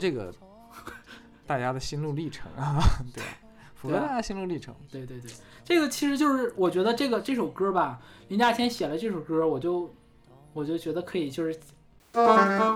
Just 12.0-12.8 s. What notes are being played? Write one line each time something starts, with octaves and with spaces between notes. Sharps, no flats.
A#3
A3
G3
G3
A3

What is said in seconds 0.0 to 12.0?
这个大家的心路历程啊，对，符合对啊大家心路历程。对对对，这个其实就是我觉得这个这首歌吧，林家谦写了这首歌，我就我就觉得可以，就是